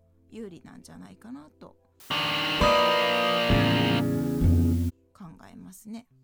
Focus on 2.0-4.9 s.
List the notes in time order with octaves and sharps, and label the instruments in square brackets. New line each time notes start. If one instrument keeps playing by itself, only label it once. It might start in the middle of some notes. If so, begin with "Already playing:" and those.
[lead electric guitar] D#3 D4
[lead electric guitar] F3 A#3 [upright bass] E4 [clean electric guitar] B4 D#5 [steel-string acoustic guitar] D5
[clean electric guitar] E2 C#3 [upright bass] A2 G#3
[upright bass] F2 B3